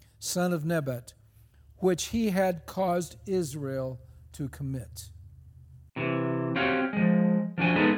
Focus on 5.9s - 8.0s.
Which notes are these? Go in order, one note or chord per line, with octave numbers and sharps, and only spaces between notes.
C3 E3
C4 F#4 G4 C#5 F5
F3 G#3
F3 D4 F#4 G#5
G#3 B3 D#4 G#4 A4 B4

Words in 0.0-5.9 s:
son of Nebat, which he had caused Israel to commit.